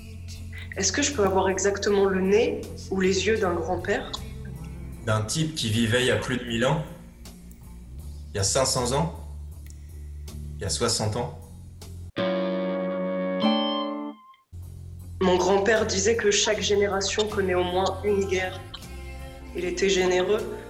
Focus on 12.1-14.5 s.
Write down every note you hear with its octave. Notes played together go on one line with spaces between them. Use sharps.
F#2 E4 F4 C5 C#5
A3 D4 G5 C6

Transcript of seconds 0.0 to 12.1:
Est-ce que je peux avoir exactement le nez ou les yeux d'un grand-père? D'un type qui vivait il y a plus de 1000 ans? Il y a 500 ans? Il y a 60 ans?